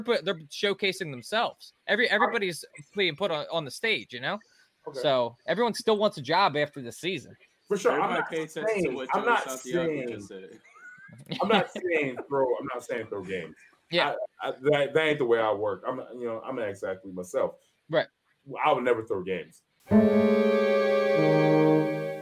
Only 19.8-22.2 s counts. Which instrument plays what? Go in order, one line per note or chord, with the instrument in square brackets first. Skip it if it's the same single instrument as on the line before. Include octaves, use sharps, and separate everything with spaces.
[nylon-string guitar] G#3 A3 [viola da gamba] G4 C#5
[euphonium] D#3